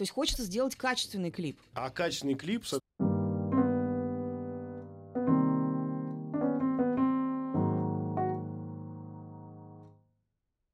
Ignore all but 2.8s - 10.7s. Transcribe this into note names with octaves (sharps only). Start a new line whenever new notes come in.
G2 D#3 G3 A#3
C4
B3
B3
C3 D#3 G3 A#3 C4
D4
B3 C#4
C4
B3
C4
G#2 D#3 F#3 A#3
F#4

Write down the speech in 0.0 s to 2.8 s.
есть хочется сделать качественный клип. А качественный клип, Стоит